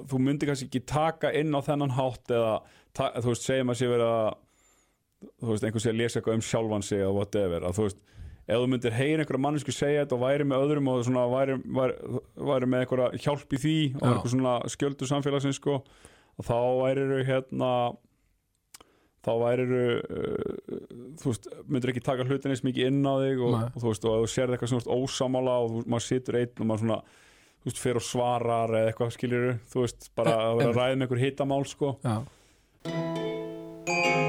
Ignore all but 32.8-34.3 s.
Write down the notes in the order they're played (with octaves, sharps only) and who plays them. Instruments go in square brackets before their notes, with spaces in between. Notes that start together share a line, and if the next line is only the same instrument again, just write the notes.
[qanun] E3 B5
A4
[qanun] F3 [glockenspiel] G#5 D7 D#7
[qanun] D#3 C4 G#4 [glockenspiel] C#7 F7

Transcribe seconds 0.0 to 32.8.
þú myndir kannski ekki taka inn á þennan hátt eða þú veist, segjum að sé vera þú veist, einhver sé að lesa eitthvað um sjálfan sig eða whatever, að þú veist ef þú myndir heyra einhverja mannesku segja þetta og væri með öðrum og svona væri, væri, væri með einhverja hjálp í því og Já. einhver svona skjöldu samfélagsins sko, og þá væri hérna þá væri uh, þú veist, myndir ekki taka hlutin eins mikið inn á þig og, og þú veist, og ef þú sérð eitthvað veist ósamála og þú, maður situr einn og maður svona þú veist, fer og svarar eða eitthvað skiljur þú veist, bara E- að vera að ræða með einhver hitamál sko,